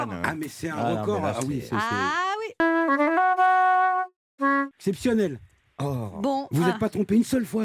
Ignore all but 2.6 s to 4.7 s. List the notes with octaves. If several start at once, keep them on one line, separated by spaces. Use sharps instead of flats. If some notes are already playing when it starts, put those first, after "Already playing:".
Already playing: E4
C#4
D4
E4
F#4
F#4
C#4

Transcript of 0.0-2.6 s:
Ah, mais c'est un Ah, record. là, Ah oui, c'est- Ah oui.